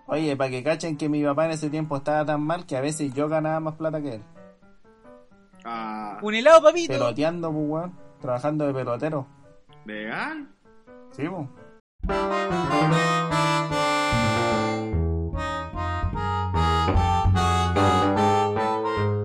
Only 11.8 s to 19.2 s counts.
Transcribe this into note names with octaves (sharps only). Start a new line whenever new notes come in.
F#3
G3 D4 E4
D#4 F4
F3 E4 F#4
C#3
D3 F4 G4
D#3
E3 D#4 F4
D#3 D4 E4
D3 C4 D4
A#2
A2
A#2
A2
E2
E2 C#4 D#4
F2 D#4 F4
F2
F#2 G#4 A#4
E2 G#4 A#4
F#2
F2 G4 A4
F#2
F2 F#4 G#4
G2 F#4 G#4
F#2
G2
G#2 G4 A4
A2 A4 B4
A#4 C5
G#2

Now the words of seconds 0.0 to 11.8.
oye, para que cachen que mi papá en ese tiempo estaba tan mal que a veces yo ganaba más plata que él. Ah, Un helado, papito. Peloteando, pues weón. Trabajando de pelotero. ¿Legal? Sí, pues.